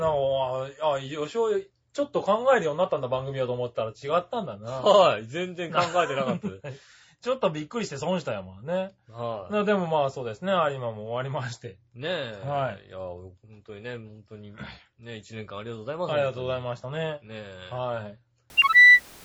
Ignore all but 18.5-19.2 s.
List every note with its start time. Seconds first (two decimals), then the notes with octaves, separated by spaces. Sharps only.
18.58 F7
18.63 C#6
18.69 E6
18.74 B6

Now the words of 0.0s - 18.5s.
か、あ、よしお、ちょっと考えるようになったんだ番組をと思ったら違ったんだな。はい、全然考えてなかったです。ちょっとびっくりして損したよ、もんね。はなでもまあそうですね、有馬も終わりまして。い。ねえ。はいいや、本当にね、本当に、ね、一年間ありがとうございます。ありがとうございまましたねす。。ねえ。はい。